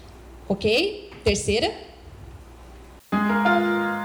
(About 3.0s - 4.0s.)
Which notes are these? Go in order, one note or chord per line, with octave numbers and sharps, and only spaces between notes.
G#3 G#4
A#3 A#4
F4 F5